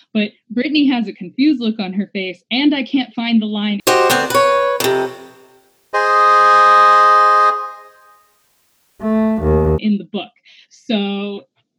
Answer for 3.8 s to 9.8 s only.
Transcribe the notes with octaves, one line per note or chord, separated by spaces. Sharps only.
F#4 G4 C5 D#5
D2 B3 C4 C5
B4 C#5
F2 C3
G#4 C5 D#5
A3
D#2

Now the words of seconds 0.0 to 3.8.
but brittany has a confused look on her face and i can't find the line